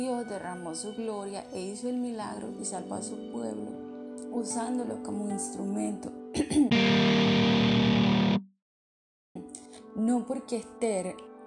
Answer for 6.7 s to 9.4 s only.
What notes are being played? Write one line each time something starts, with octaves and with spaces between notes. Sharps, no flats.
G3 A#3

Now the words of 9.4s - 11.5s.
no porque Esther